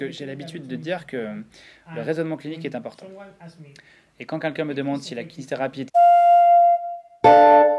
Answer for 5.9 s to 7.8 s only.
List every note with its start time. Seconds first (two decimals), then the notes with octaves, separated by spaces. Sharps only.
5.95 F5
7.24 D4 A4 F5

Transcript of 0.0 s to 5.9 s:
que j'ai l'habitude de dire que le raisonnement clinique est important. Et quand quelqu'un me demande si la kinésithérapie est